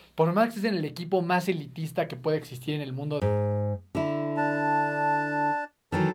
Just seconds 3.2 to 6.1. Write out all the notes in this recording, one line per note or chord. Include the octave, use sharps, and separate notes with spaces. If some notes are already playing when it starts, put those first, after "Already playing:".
G#2
D3 E4
D4 A5
D#3 E3 F#3 A4 A5